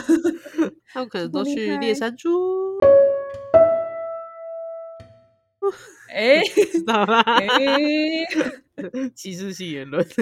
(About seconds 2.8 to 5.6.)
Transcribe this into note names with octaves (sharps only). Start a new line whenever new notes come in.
C#5
E5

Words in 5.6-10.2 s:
哎，知道吗？歧视性言论